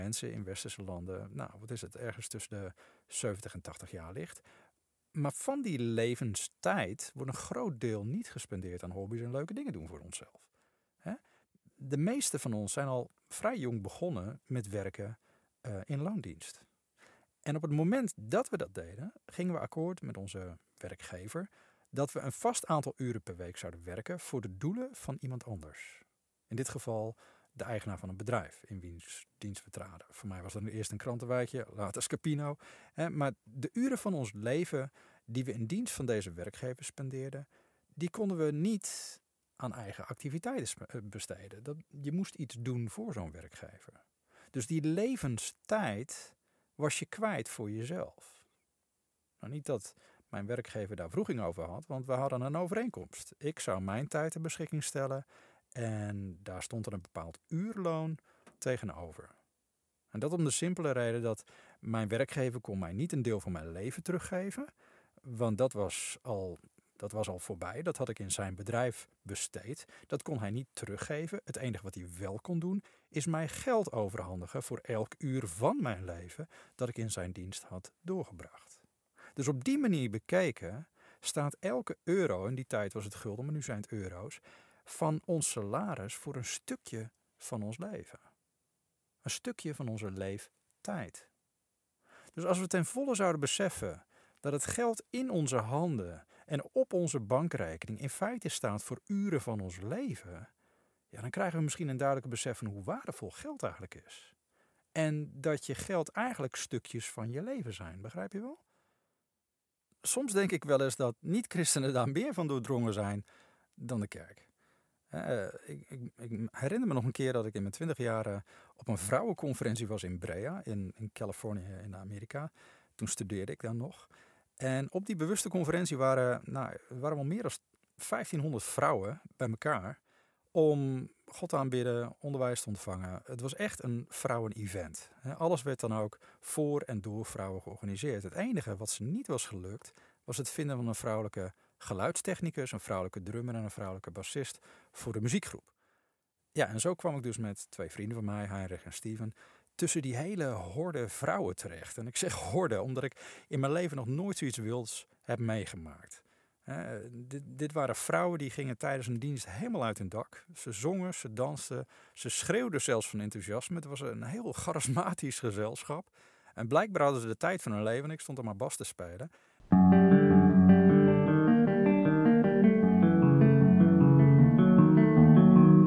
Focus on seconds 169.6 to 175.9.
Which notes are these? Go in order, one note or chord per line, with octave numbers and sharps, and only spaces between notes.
F#2
G3
D3
F#2
F#2
G3
D3
D4
D#3
A#3
G3
D4
D#3
A#3
G3
A3
F#2
E3
C#3
A3
F#2
E3
C#3
A3
D#2
F#3
D#3
A3
D#2
F#3
D#3